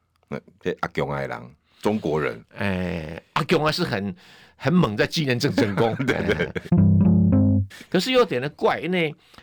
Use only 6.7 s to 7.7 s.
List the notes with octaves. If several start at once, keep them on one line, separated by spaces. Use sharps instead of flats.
F3
G2 E3 G3
G3
G2 F3 G#3
G2 G#3 C4